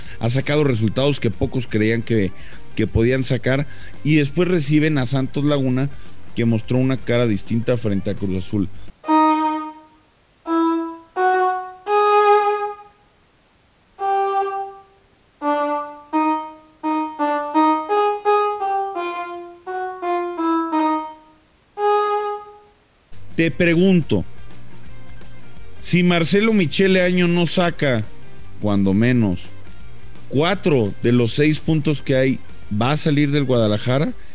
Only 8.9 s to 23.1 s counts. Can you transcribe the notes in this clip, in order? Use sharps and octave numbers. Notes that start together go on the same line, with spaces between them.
D#4
E4
F#4
G#4
G4
D4
D#4
D#4
D4
D#4
G#4
G#4
G4
F4
F#4
F4
E4
D#4
G#4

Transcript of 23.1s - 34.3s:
Te pregunto, si Marcelo Michele Año no saca, cuando menos, cuatro de los seis puntos que hay va a salir del Guadalajara,